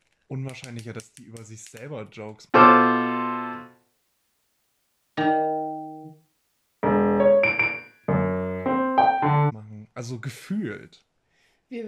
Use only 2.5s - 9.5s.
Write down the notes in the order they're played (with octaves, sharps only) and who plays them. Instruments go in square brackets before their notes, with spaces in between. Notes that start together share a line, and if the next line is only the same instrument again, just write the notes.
[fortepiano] B2 F4 A4 C5 D6 F6
[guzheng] D#3
[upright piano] E1
C#5
D7
D7
F#2
C4
G5
D3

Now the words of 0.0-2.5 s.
unwahrscheinlicher, dass die über sich selber Jokes